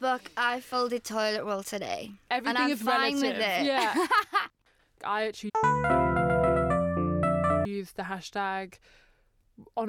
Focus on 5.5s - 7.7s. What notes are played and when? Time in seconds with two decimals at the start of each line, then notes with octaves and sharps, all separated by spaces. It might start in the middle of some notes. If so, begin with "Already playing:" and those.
5.55 A4
5.63 D2 B4
5.84 F5
5.90 C3 F3 E5
6.16 D2 F5
6.30 F5
6.43 C3 F3 E5
6.56 E5
6.70 F2 D5
6.97 D3 F3
7.23 F2 E5
7.44 D5
7.50 D3 E5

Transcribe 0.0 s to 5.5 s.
book. I folded toilet roll today. Everything and I'm is fine relative. with it. Yeah. I actually